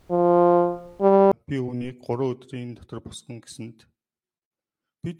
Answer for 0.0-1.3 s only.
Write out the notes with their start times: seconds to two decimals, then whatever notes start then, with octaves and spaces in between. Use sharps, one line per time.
0.11 F3
1.01 G3